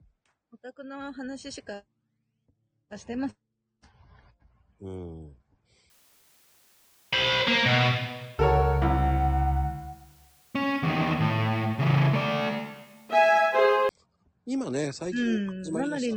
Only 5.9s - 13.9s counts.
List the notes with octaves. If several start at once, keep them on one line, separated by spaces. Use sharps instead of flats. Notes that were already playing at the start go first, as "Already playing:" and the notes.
C5 B5
A#3
B2
C#2 D3 A4 A#4 C#5 F#5
C2
C#4
E2 D#3
A2
C#3 E3
A3 D5
E5 G#5
G#4 C5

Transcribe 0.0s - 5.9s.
オタクの話しかしてます。うん。